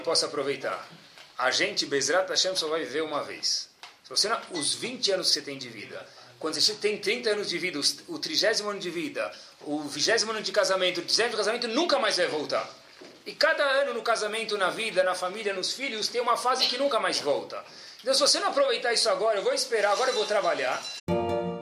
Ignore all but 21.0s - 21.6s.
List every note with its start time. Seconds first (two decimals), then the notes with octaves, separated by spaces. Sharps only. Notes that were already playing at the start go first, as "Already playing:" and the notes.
21.08 F3 D5
21.11 A#3
21.29 D5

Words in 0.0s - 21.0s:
possa aproveitar a gente, Bezrat Hashem, só vai viver uma vez. Se você não, os 20 anos que você tem de vida, quando você tem 30 anos de vida, o trigésimo ano de vida, o vigésimo ano de casamento, o trigésimo casamento, nunca mais vai voltar. E cada ano no casamento, na vida, na família, nos filhos, tem uma fase que nunca mais volta. Então, se você não aproveitar isso agora, eu vou esperar, agora eu vou trabalhar,